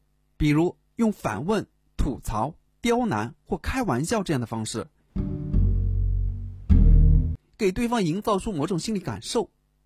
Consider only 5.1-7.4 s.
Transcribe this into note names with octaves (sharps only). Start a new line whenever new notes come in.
F#2 D3
F#1
E1 D#3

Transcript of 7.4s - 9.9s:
给对方营造出某种心理感受。